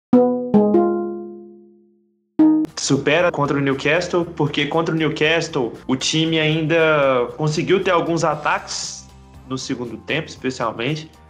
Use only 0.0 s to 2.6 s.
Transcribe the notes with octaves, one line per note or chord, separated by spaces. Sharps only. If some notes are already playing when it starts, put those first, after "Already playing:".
B3
G#3
F4
D#4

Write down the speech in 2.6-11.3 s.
Supera contra o Newcastle, porque contra o Newcastle o time ainda conseguiu ter alguns ataques no segundo tempo, especialmente.